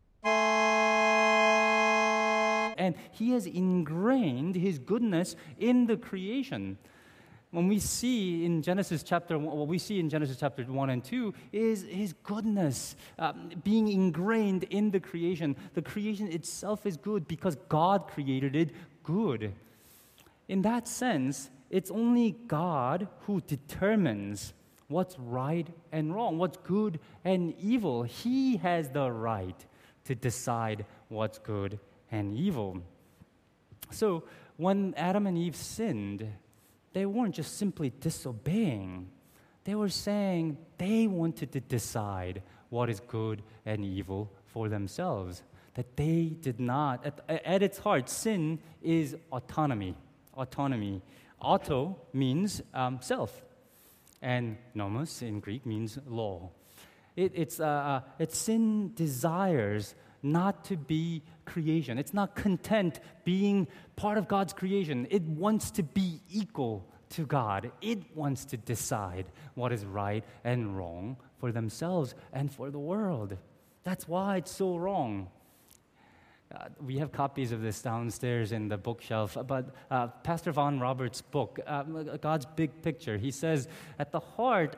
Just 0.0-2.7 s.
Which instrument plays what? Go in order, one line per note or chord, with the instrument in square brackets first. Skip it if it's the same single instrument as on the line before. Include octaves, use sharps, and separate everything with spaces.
[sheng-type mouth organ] A3 G#5 C6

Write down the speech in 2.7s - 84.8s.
And He has ingrained His goodness in the creation. When we see in Genesis chapter, what we see in Genesis chapter 1 and 2 is His goodness um, being ingrained in the creation. The creation itself is good because God created it good. In that sense, it's only God who determines what's right and wrong, what's good and evil. He has the right to decide what's good and evil. So when Adam and Eve sinned, they weren't just simply disobeying, they were saying they wanted to decide what is good and evil for themselves. That they did not, at, at its heart, sin is autonomy. Autonomy. Auto means um, self, and nomos in Greek means law. It, it's, uh, uh, it's sin desires not to be creation. It's not content being part of God's creation. It wants to be equal to God. It wants to decide what is right and wrong for themselves and for the world. That's why it's so wrong. Uh, we have copies of this downstairs in the bookshelf. But uh, Pastor Vaughan Roberts' book, uh, God's Big Picture, he says at the heart